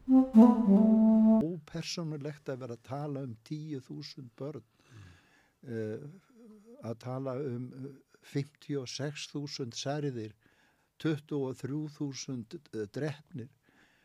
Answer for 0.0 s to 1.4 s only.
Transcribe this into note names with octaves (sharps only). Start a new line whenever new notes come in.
C4
A3
B3
G3
A3